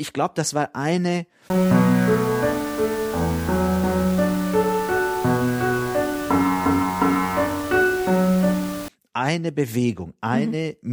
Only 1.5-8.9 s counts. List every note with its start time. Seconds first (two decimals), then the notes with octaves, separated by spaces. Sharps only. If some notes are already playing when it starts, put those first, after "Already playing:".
Already playing: F#3
1.71 B2
2.07 A3
2.42 D4
2.78 A3
3.13 E2
3.49 F#3
3.84 F#3
4.18 D4
4.53 A4
4.89 F#4
5.24 B2
5.61 F#4
5.95 D4
6.30 F#2
6.65 F#2
7.01 F#2
7.37 D4
7.71 F#4
8.07 F#3
8.43 D4